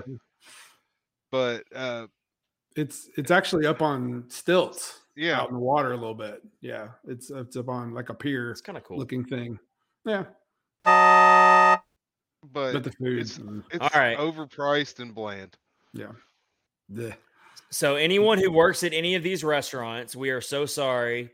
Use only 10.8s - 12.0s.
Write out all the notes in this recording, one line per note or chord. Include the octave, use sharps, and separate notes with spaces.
F#3 D#5 A5